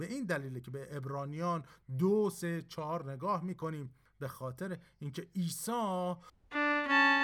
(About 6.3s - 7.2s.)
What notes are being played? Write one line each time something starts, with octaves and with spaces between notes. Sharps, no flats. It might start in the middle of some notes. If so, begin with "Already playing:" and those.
D4
C#4 A5